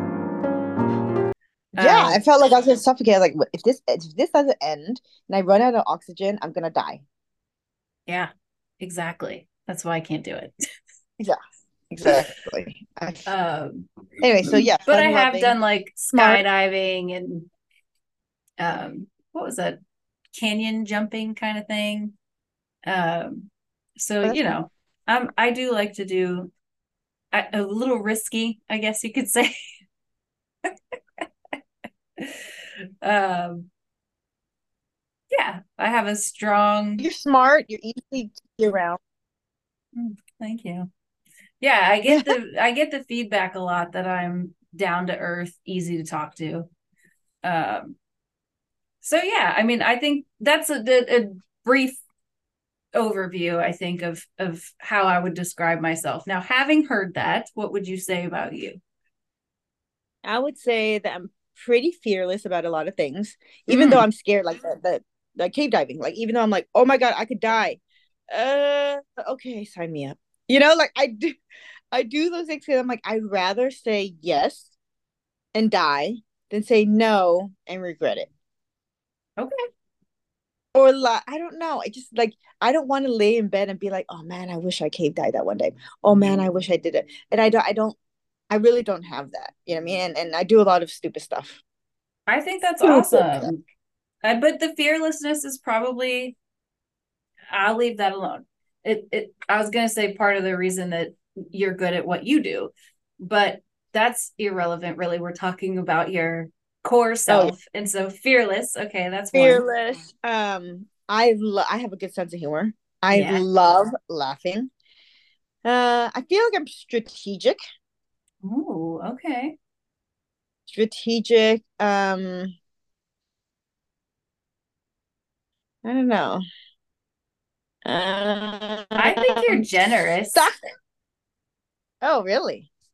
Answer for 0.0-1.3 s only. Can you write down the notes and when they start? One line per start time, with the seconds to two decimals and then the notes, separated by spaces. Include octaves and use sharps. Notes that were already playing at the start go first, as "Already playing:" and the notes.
Already playing: G#1 G2 F3 A#3 C#4 F4
0.43 C#4
0.76 A#1 A#2 G3 A#3
1.09 F4
1.16 G4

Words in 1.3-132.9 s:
Yeah, um, I felt like I was gonna suffocate. Like if this if this doesn't end and I run out of oxygen, I'm gonna die. Yeah, exactly. That's why I can't do it. yeah, exactly. um, anyway, so yeah, but I have loving. done like skydiving and um, what was that? Canyon jumping kind of thing. Um, so you know, um, I do like to do a, a little risky, I guess you could say. um, yeah, I have a strong. You're smart. You're easy to be around. Mm, thank you. Yeah, I get the I get the feedback a lot that I'm down to earth, easy to talk to. Um. So yeah, I mean, I think that's a, a brief overview. I think of of how I would describe myself. Now, having heard that, what would you say about you? I would say that I'm pretty fearless about a lot of things, even mm. though I'm scared. Like the, the like cave diving. Like even though I'm like, oh my god, I could die. Uh, okay, sign me up. You know, like I do, I do those things because I'm like, I'd rather say yes and die than say no and regret it. Okay. Or like, I don't know. I just like I don't want to lay in bed and be like, oh man, I wish I cave died that one day. Oh man, I wish I did it. And I don't. I don't. I really don't have that. You know what I mean? And, and I do a lot of stupid stuff. I think that's awesome. Uh, but the fearlessness is probably I'll leave that alone. It it I was gonna say part of the reason that you're good at what you do, but that's irrelevant really. We're talking about your core oh. self. Oh. And so fearless, okay, that's fearless. One. Um I lo- I have a good sense of humor. I yeah. love laughing. Uh I feel like I'm strategic. Oh, okay. Strategic. Um I don't know. Uh, I think you're um, generous. Oh, really?